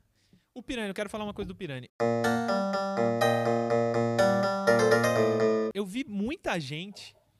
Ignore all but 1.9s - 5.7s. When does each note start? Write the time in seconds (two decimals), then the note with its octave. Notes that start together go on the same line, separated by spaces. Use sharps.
2.00 A#2
2.24 A#3 F#5 A5
2.49 G3
2.73 G3
2.97 A#2
3.21 A#2 D#5 G5
3.46 A#2
3.70 A#2
3.94 A#2
4.19 G3 D5 F#5
4.43 G3
4.67 A#2 A#4 D5
4.79 A4 C5
4.91 A#2 A#4 D5
5.04 C5 D#5
5.16 A2
5.40 A2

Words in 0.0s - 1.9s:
O Pirani, eu quero falar uma coisa do Pirani.